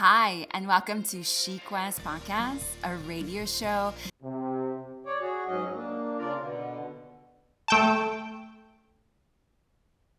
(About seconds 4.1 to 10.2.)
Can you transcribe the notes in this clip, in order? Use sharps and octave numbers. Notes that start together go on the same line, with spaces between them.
C3
C#5 D5
F#4 G#4
G#2 F#3 C#4 D#5
A#3 D4
C#3 F4 A#4 D5 A#5
B2 D3
A3 G5 A5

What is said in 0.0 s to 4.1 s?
Hi, and welcome to Chic West Podcast, a radio show